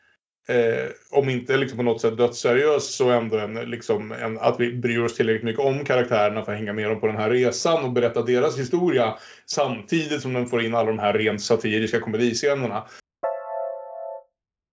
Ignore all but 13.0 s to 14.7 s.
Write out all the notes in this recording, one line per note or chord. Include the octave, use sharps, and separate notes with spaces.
C5 C#5 E5 F5 A5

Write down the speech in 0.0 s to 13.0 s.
eh, om inte liksom på något sätt dödsseriös så ändå en, liksom en, att vi bryr oss tillräckligt mycket om karaktärerna för att hänga med dem på den här resan och berätta deras historia. Samtidigt som den får in alla de här rent satiriska komediscenerna.